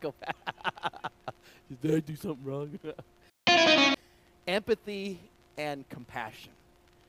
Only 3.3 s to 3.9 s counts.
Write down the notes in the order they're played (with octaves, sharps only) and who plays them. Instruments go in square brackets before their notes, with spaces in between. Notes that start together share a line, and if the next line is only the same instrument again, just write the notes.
[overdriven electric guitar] F4
E4
D#4
C#4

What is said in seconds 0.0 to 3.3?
Go back. Did I do something wrong?